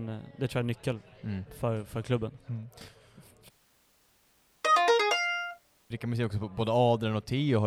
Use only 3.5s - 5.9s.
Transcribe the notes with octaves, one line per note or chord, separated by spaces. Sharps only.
D#5
F4
A#4
G#4
F5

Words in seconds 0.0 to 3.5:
en, det tror jag är en nyckel Mm. för, för klubben. För